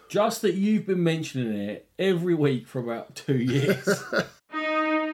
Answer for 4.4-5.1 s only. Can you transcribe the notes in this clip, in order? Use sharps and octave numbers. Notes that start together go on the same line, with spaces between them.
D#4